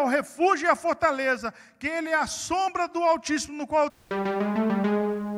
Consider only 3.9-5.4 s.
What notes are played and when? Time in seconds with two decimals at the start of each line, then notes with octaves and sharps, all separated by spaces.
4.11 G3
4.25 G3
4.40 G#3
4.56 A3
4.70 G3
4.84 G#3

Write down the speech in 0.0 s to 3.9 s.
o refúgio e a fortaleza, que Ele é a sombra do Altíssimo no qual eu